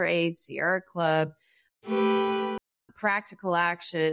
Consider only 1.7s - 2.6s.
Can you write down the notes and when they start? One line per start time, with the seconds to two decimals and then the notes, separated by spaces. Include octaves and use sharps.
1.85 A3 G4 B4